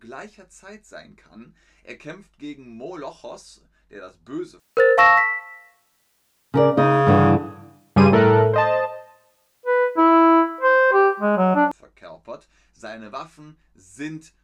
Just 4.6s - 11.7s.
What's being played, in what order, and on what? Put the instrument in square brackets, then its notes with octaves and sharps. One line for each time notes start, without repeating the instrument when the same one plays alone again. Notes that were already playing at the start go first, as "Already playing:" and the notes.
[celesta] A#4 C5 A6
F5 A5 C#6 E6 A#6 E7
B6
[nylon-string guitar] C#3 A#4 D5
[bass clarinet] C#3 [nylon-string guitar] D#4 D#5
[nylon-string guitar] G2 D3 E3
[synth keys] G2 C#3 G3 G#4 C6 D#7
A2 A4 A#4 E5 F#6
C5 D#5 A5
[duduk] B4
E4
C5
G4
G#3
F#3
D4